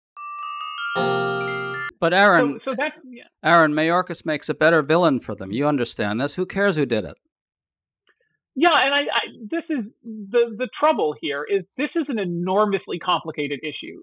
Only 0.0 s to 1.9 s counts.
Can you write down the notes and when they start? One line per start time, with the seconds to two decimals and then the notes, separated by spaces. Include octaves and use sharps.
0.17 D6
0.39 D6
0.43 D#6
0.61 D#6
0.78 F6
0.96 C3 F3 A#3
1.41 D7
1.48 C7
1.74 A6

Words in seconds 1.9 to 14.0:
But Aaron, so, so that's yeah. Aaron Mayorkas makes a better villain for them. You understand this? Who cares who did it? Yeah, and I, I, this is the the trouble here is this is an enormously complicated issue.